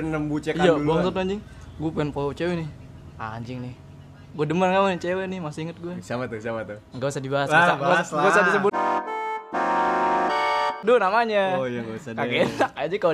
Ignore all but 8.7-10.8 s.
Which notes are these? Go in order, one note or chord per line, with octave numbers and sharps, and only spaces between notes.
G3 B3 D#4 F4
A4
F#3 A#3 C4 D#4 F4 F#4
A4 D5 F#5 A#5 C#6 G6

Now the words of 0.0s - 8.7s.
nembu cekan Iya, dulu. bangsat anjing. Gue pengen follow cewek nih. Anjing nih. Gue demen sama nih cewek nih, masih inget gue. Siapa tuh? Siapa tuh? Enggak usah dibahas, Lah, nggak usah, usah- disebut